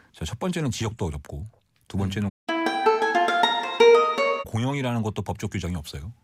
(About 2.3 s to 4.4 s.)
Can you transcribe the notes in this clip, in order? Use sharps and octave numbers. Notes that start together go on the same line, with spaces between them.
E4
G5
A4
G#5
F4
F5
A#5
C5
A#4
D#5
C#5